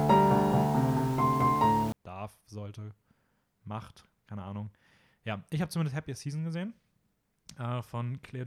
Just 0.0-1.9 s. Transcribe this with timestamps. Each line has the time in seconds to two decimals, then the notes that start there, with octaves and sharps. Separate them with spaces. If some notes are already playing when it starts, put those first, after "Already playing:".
Already playing: D2
0.09 G3 A#5
0.31 D2
0.53 D2
0.75 C3
0.96 C3
1.18 D2 C6
1.40 D2 C6
1.61 A2 A#5